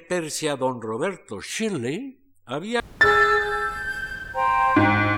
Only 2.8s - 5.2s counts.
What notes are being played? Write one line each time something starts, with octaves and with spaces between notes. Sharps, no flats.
G#4 E6 F#6 A6
G6
C5 G5 A#5
G#2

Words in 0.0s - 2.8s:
Persia a don Roberto Shirley, había